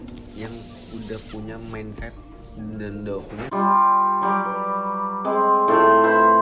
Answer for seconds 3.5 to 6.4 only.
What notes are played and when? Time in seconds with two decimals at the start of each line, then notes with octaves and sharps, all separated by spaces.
3.51 G3 F4
4.21 F#3 G3 D5 D6
4.45 B4
5.25 G#3 C4
5.68 A2 A3 F4 E5
6.04 B4 C5 E5 B5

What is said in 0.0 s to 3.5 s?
yang udah punya mindset dan punya